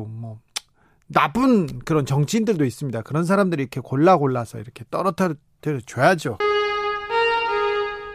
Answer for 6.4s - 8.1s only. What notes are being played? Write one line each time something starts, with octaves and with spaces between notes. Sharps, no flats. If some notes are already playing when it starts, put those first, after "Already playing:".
Already playing: G#4
A#4
G#4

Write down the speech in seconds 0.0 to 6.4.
뭐, 나쁜 그런 정치인들도 있습니다. 그런 사람들이 이렇게 골라 골라서 이렇게 떨어뜨려 줘야죠.